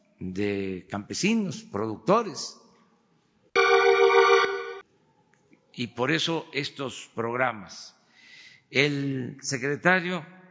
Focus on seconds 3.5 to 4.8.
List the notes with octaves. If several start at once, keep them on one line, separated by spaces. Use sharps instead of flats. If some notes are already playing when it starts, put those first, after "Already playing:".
G4 A#4 F#5 C#6 D6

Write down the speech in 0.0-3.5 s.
de campesinos, productores,